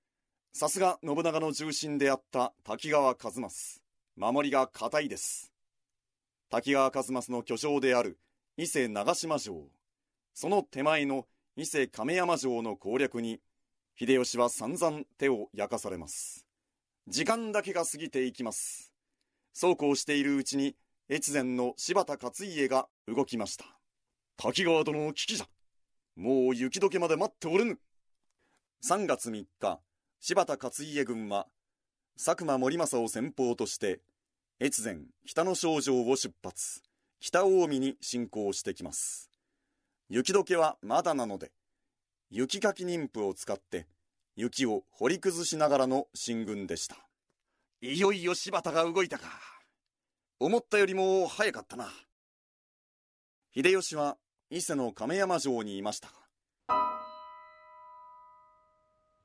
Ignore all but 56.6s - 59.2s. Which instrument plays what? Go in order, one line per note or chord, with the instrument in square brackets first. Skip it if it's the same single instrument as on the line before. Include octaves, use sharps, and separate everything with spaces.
[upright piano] D#5 B5 D#6 E6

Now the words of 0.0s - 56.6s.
さすが信長の重臣であった滝川一益、守りが固いです。滝川一益の居城である伊勢長島城、その手前の伊勢亀山城の攻略に、秀吉は散々手を焼かされます。時間だけが過ぎていきます。そうこうしているうちに、越前の柴田勝家が動きました。滝川殿の危機じゃ。もう雪解けまで待っておれぬ。3月3日、柴田勝家軍は、佐久間森政を先方として、越前北の少城を出発、北近江に進行してきます。雪解けはまだなので、雪かき妊婦を使って雪を掘り崩しながらの進軍でした。いよいよ柴田が動いたか。思ったよりも早かったな。秀吉は伊勢の亀山城にいましたが、